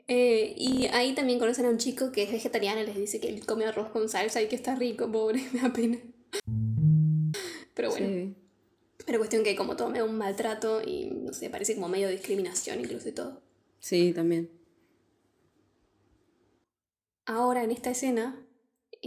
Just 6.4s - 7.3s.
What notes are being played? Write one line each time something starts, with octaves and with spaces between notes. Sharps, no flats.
A2
D#3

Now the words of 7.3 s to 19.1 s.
Pero bueno, Sí. pero cuestión que como todo me da un maltrato y no sé, parece como medio discriminación incluso y todo. Sí, también. Ahora en esta escena